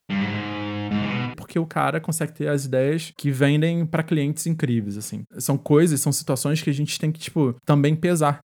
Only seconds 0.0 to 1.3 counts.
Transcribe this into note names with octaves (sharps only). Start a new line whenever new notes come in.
G2
G#2
G#2
C3
B2